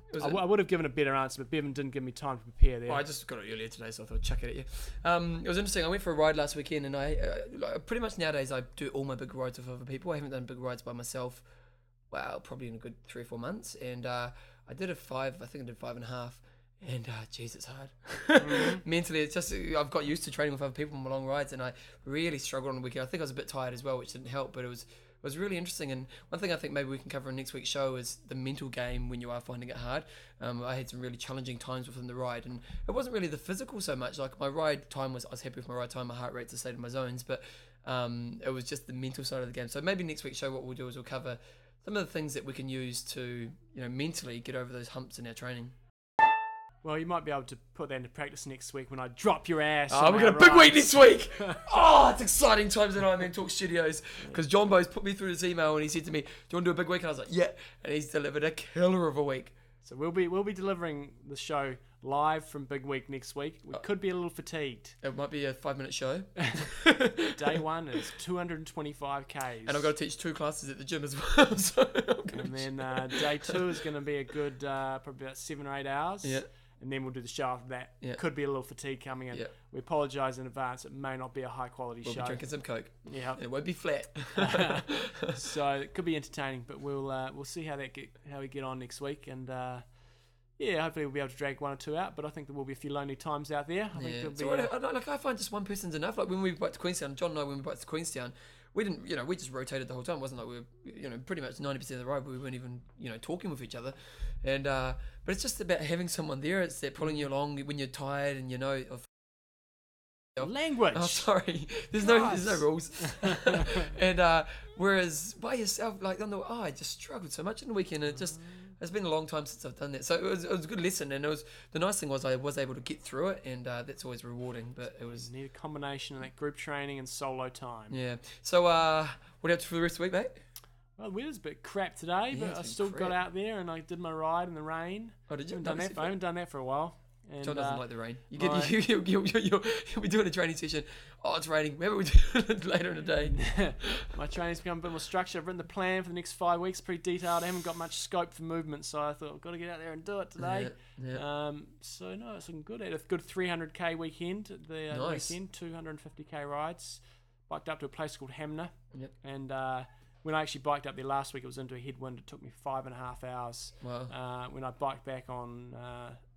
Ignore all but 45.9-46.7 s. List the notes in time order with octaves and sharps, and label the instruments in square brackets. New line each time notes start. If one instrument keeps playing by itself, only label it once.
[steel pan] A5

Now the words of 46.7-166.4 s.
Well, you might be able to put that into practice next week when I drop your ass. Oh, we've got a big week this week. oh, it's exciting times at Ironman Talk Studios because John Bo's put me through this email and he said to me, "Do you want to do a big week?" And I was like, "Yeah," and he's delivered a killer of a week. So we'll be we'll be delivering the show live from Big Week next week. Uh, We could be a little fatigued. It might be a five-minute show, Day one is 225 k's, and I've got to teach two classes at the gym as well. So And then uh, day two is going to be a good uh, probably about seven or eight hours. Yeah. And then we'll do the show after that. Yeah. Could be a little fatigue coming in. Yeah. We apologise in advance. It may not be a high quality we'll be drinking some coke, Yeah. and it won't be flat. so it could be entertaining, but we'll uh, we'll see how that get how we get on next week, and uh, yeah, hopefully we'll be able to drag one or two out. But I think there will be a few lonely times out there. I think Yeah. there'll be. So what, I, like I find just one person's enough. Like when we went to Queenstown, John and I when we went to Queenstown, we didn't, you know, we just rotated the whole time. It wasn't like we were, you know, pretty much ninety percent of the ride we weren't even, you know, talking with each other. And uh, but it's just about having someone there. It's that pulling you along when you're tired and you know. Of, language. Oh, sorry. There's no, there's no rules. and uh, whereas by yourself, like on the, oh, I just struggled so much in the weekend. And it just, it's been a long time since I've done that. So it was, it was a good lesson, and it was the nice thing was I was able to get through it, and uh, that's always rewarding. But it was, Need a combination of that group training and solo time. yeah. So uh, what else for the rest of the week, mate? Well, the weather's a bit crap today, Yeah, but I still crap. got out there and I did my ride in the rain. Oh, did you? haven't done that. I haven't done that for a while. And, John doesn't uh, like the rain. You my- get you, you, you, you, you, you'll be doing a training session. Oh, it's raining. Maybe we do it later in the day. my training's become a bit more structured. I've written the plan for the next five weeks, pretty detailed. I haven't got much scope for movement, so I thought I've got to get out there and do it today. Yeah, yeah. Um, so no, it's looking good. Had a good 300k weekend. The uh, Nice. weekend, 250k rides. Biked up to a place called Hanmer, Yep. and uh, when I actually biked up there last week, it was into a headwind. It took me five and a half hours. Wow. Uh, when I biked back on uh,